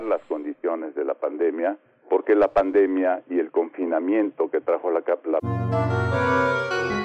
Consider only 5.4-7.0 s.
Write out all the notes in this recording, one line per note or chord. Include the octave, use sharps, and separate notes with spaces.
F#2 A#2 F4
D4 E4
F#4 A#4
C3 B4 C#5 D6
F2 F#4 D#7
G1 G#3 B6